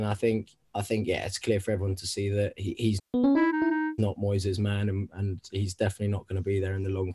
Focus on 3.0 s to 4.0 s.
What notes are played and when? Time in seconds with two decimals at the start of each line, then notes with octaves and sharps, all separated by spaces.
3.14 B3
3.24 C#4
3.35 D#4 E4
3.52 D#4
3.62 E4
3.71 D#4